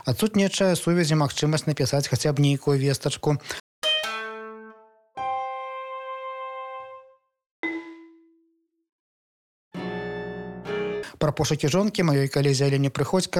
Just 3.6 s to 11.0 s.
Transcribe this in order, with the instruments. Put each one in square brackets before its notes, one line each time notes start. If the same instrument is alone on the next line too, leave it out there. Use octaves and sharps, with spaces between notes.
[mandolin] D#5
A3
[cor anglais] C5 [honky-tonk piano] G5
[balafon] E4
[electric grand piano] B1 F3 [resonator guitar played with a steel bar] F#3 D4 F#4 [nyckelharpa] G#4 A5
[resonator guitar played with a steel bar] D#3 F#3 A3 [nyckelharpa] G#4 D5